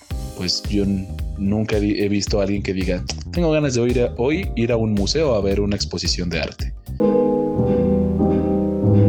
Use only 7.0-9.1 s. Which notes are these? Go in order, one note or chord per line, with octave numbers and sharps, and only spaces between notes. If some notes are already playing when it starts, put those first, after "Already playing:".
Already playing: D#3 G#3 B3
E2 B2 G3
G3 C4 D#4 G4
G#2 E3 G3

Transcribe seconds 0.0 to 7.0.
pues yo nunca he visto a alguien que diga, tengo ganas de hoy, hoy ir a un museo a ver una exposición de arte.